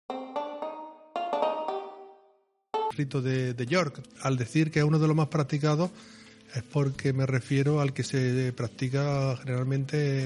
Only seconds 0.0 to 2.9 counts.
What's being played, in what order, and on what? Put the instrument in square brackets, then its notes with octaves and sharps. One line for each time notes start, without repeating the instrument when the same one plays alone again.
[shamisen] C4
D4
D#4
F4
D4
D#4
G4
A4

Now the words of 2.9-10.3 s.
rito de, de York. Al decir que es uno de los más practicados, es porque me refiero al que se practica generalmente